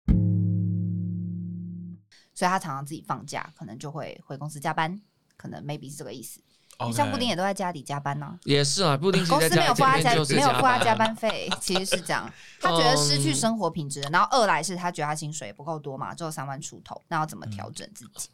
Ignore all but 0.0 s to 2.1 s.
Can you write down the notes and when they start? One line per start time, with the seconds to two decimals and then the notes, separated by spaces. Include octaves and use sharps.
0.08 G#2 F3